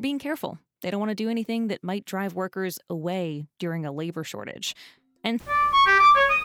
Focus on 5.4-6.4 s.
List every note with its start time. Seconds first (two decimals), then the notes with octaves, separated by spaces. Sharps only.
5.48 D5
5.73 C#6
5.86 G4
5.99 D6
6.16 C#5
6.30 D#6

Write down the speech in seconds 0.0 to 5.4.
being careful they don't want to do anything that might drive workers away during a labor shortage. And